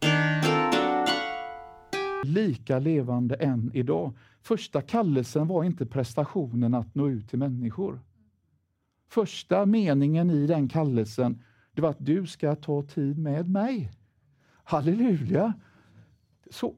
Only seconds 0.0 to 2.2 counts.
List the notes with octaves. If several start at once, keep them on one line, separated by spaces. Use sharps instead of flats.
D#3 D4 A#4
C4 F4 A4 A#4
F#3 D4 F#4 A4
F5 F#5 B5 C#6
G4 G#5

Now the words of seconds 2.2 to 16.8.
lika levande än idag. Första kallelsen var inte prestationen att nå ut till människor. Första meningen i den kallelsen, det var att du ska ta tid med mig. Halleluja! Så